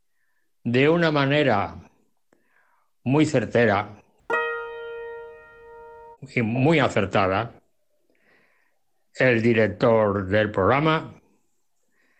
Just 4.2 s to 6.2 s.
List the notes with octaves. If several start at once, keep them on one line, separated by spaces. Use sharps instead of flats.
A#4 D#5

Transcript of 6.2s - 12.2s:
y muy acertada el director del programa,